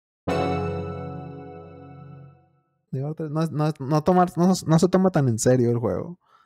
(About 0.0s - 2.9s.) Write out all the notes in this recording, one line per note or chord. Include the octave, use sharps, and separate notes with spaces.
F#2 C#3 E3 F3 F#5 E6